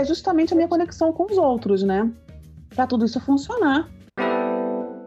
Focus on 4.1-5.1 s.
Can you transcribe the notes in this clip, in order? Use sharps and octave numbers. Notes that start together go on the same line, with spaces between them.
G3 B3 C4 E4 A4 B4